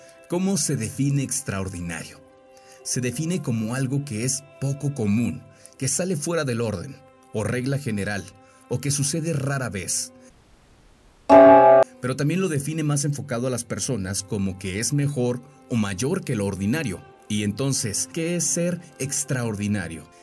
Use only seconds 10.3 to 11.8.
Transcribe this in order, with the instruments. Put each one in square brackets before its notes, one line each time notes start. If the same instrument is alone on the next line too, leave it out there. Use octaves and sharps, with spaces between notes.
[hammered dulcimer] C3 C#4 [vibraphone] E5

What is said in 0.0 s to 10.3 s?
¿cómo se define extraordinario? Se define como algo que es poco común, que sale fuera del orden, o regla general, o que sucede rara vez,